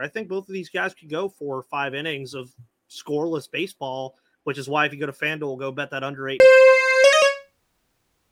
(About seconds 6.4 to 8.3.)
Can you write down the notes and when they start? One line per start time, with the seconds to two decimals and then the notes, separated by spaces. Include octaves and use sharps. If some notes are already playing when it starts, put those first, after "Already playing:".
Already playing: C5
7.04 C#5
7.13 D#5
7.22 C#5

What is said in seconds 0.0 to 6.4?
I think both of these guys could go for five innings of scoreless baseball which is why if you go to FanDuel, go bet that under eight